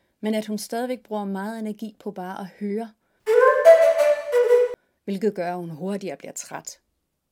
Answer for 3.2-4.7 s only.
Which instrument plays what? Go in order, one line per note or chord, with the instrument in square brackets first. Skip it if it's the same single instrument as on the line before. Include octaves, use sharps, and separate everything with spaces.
[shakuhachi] A4
B4
C5
D5
E5
D5
D5
B4
A4
B4